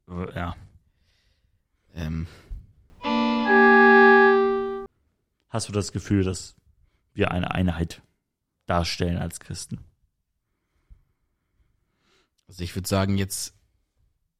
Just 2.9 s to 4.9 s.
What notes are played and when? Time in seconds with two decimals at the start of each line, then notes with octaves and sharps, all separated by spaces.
3.02 A#3 D4 B4
3.47 A#3 G4 G#5